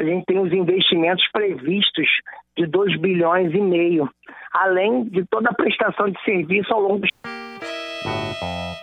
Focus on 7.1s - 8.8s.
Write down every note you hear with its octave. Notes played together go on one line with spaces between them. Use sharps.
A#3 G4
E4 A#4 D#5 E5
G1 A2 F#4
F2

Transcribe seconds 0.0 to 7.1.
gente tem os investimentos previstos de 2 bilhões e meio, além de toda a prestação de serviço ao longo dos